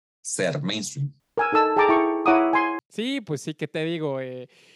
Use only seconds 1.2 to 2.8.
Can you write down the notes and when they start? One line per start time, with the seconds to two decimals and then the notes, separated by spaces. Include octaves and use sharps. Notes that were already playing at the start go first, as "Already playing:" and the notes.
1.38 A#4 G#5 E6
1.52 D#4 A4 A5 E6
1.76 G#4 G5 A5 A#5 D6
1.89 E4 G5 C#6
2.26 E4 C#5 F#5 A#5 D6 D#6
2.53 G#5 C6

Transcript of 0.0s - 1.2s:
ser mainstream.